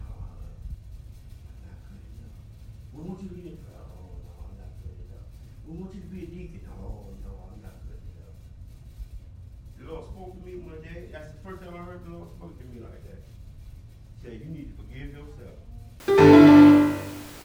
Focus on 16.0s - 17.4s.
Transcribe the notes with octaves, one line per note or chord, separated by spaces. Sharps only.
G4
G1 G2 D3 A4
E4
D4